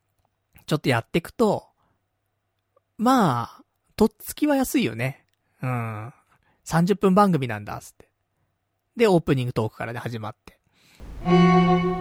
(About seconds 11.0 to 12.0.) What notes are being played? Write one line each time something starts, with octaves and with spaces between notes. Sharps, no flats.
F3 F#4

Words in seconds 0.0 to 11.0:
ちょっとやっていくと、まあ、とっつきは安いよね。うん。30分番組なんだ、つって。で、オープニングトークからね、始まって。